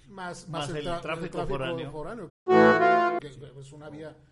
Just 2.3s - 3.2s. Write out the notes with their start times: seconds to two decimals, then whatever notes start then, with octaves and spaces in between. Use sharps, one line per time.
2.49 A2 E3 F#4
2.80 F4